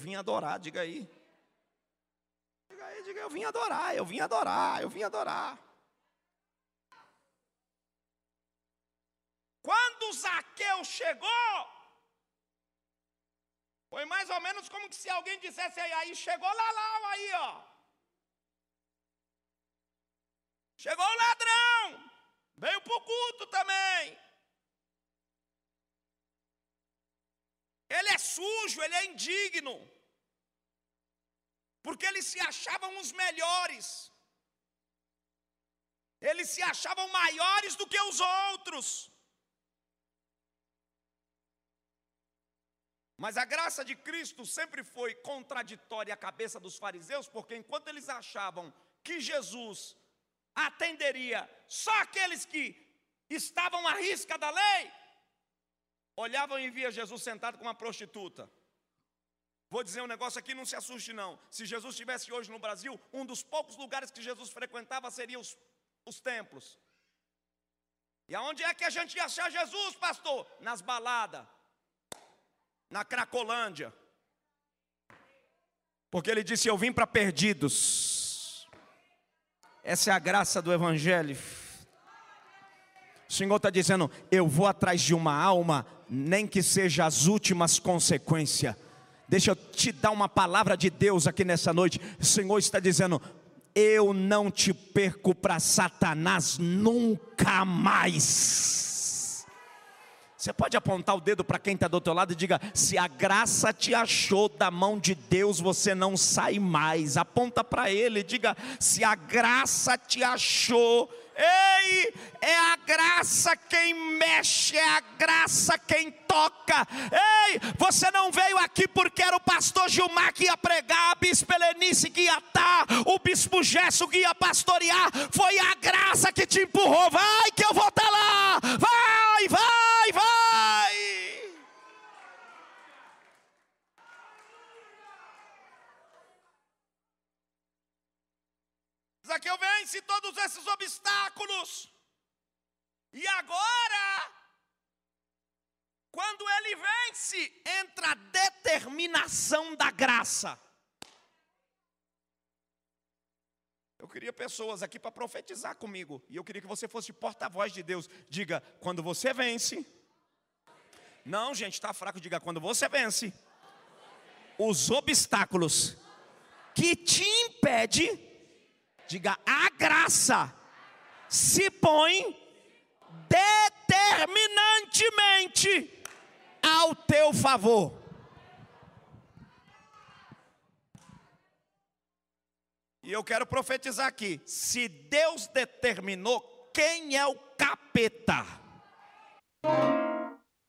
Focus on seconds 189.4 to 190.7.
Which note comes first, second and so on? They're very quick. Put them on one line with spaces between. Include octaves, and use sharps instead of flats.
D#4 E4 C4 C#4 A#3